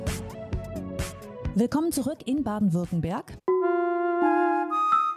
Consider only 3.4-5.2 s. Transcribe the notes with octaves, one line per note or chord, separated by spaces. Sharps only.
F#4
F4
D#4 G#5
D#6
E6